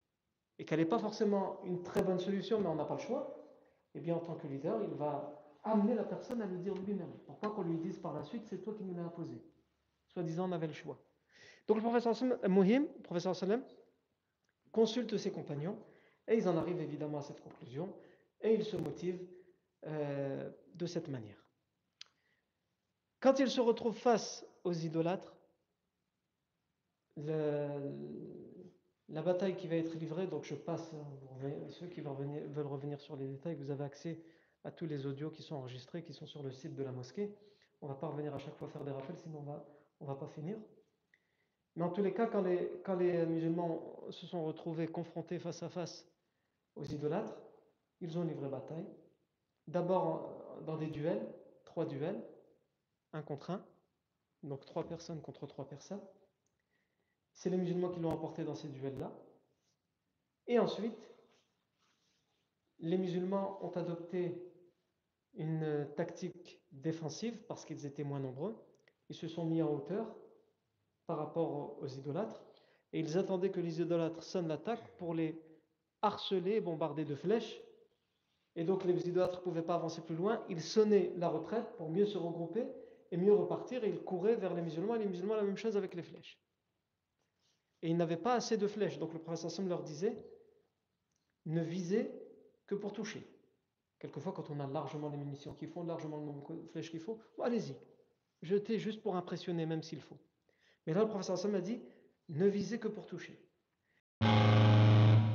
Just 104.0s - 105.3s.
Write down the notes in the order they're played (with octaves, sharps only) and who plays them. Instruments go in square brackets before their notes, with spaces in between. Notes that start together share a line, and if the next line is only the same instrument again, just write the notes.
[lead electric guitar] A2 G#4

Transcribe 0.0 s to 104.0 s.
et qu'elle n'est pas forcément une très bonne solution, mais on n'a pas le choix, eh bien en tant que leader, il va amener la personne à le dire lui-même. Pourquoi qu'on lui dise par la suite, c'est toi qui nous l'as imposé Soit-disant, on avait le choix. Donc le professeur Mohim, le professeur Salem, consulte ses compagnons, et ils en arrivent évidemment à cette conclusion, et ils se motivent euh, de cette manière. Quand ils se retrouvent face aux idolâtres, la bataille qui va être livrée, donc je passe, ceux qui veulent revenir sur les détails, vous avez accès à tous les audios qui sont enregistrés, qui sont sur le site de la mosquée. On ne va pas revenir à chaque fois faire des rappels, sinon on va, on va pas finir. Mais en tous les cas, quand les, quand les musulmans se sont retrouvés confrontés face à face aux idolâtres, ils ont livré bataille. D'abord dans des duels, trois duels, un contre un, donc trois personnes contre trois personnes. C'est les musulmans qui l'ont emporté dans ces duels-là. Et ensuite, les musulmans ont adopté une tactique défensive parce qu'ils étaient moins nombreux. Ils se sont mis en hauteur par rapport aux idolâtres et ils attendaient que les idolâtres sonnent l'attaque pour les harceler, bombarder de flèches. Et donc les idolâtres ne pouvaient pas avancer plus loin. Ils sonnaient la retraite pour mieux se regrouper et mieux repartir. Et ils couraient vers les musulmans. Et les musulmans, la même chose avec les flèches. Et ils n'avaient pas assez de flèches. Donc le prophète Sam leur disait ne visez que pour toucher. Quelquefois, quand on a largement les munitions qu'il faut, largement le nombre de flèches qu'il faut, allez-y, jetez juste pour impressionner, même s'il faut. Mais là, le professeur Sam a dit ne visez que pour toucher.